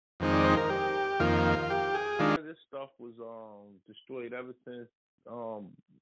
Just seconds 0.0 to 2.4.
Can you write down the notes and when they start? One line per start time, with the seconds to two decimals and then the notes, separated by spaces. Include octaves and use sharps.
0.20 F2 D#3 G#3 C4 D#4
0.33 D5
0.44 C5
0.57 A#4
0.70 G4
1.20 F2 D#3 A#3 F4
1.70 G4
1.95 G#4
2.19 D#3 G#3 D4 F4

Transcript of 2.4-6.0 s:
of this stuff was um destroyed ever since um